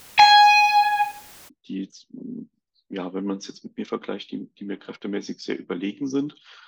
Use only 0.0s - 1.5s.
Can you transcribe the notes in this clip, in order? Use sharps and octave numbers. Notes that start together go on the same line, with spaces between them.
G#5